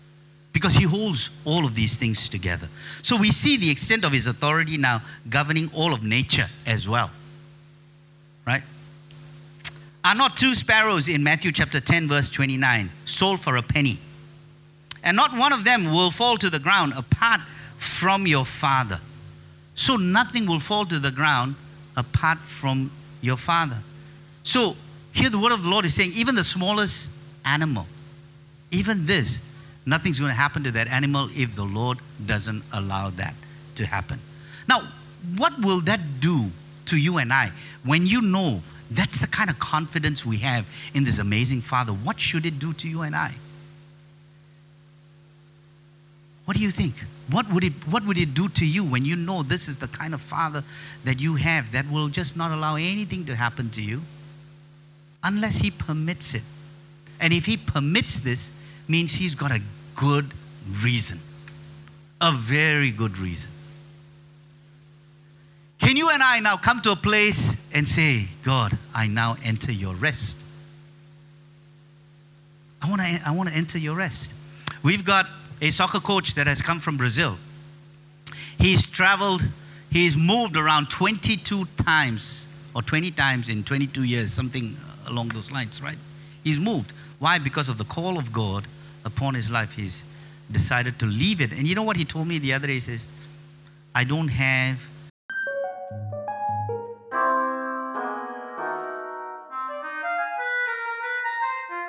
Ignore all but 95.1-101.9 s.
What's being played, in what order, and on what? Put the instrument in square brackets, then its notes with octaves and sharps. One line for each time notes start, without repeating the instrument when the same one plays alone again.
[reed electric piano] G6
C#5
F#5
G#2
D5
G#5
G#2
A#4
[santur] C4 E4 D5 C#6
G#3 A#3 B3
A3 D#4 F#4 A#4
[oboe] C4
D5
D#4
F5
G#5
B4
A#4
A#4
B4
A#5
C5
F4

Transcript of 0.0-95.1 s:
Because He holds all of these things together. So we see the extent of His authority now governing all of nature as well. Right? Are not two sparrows in Matthew chapter 10, verse 29, sold for a penny? And not one of them will fall to the ground apart from your Father. So nothing will fall to the ground apart from your Father. So here, the word of the Lord is saying, even the smallest animal, even this, nothing's going to happen to that animal if the Lord doesn't allow that to happen. Now, what will that do to you and I when you know that's the kind of confidence we have in this amazing Father? What should it do to you and I? What do you think? What would, it, what would it do to you when you know this is the kind of Father that you have that will just not allow anything to happen to you? Unless he permits it. And if he permits this, means he's got a good reason. a very good reason. Can you and I now come to a place and say, God, I now enter your rest? I want to I want to enter your rest. We've got a soccer coach that has come from Brazil. He's traveled, he's moved around 22 times or 20 times in 22 years, something along those lines, right? He's moved. Why? Because of the call of God upon his life. He's decided to leave it. And you know what he told me the other day? He says, I don't have,